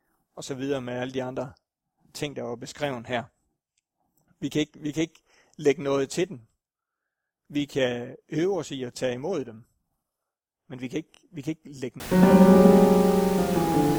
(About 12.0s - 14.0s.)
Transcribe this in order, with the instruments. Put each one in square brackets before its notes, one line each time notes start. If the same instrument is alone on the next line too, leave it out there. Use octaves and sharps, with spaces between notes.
[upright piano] F#3
G3
F#3
G#3
G3
F3
E3
D3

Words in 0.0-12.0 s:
Og så videre med alle de andre ting, der var beskrevet her. Vi kan ikke, vi kan ikke lægge noget til dem. Vi kan øve os i at tage imod dem, men vi kan ikke, vi kan ikke lægge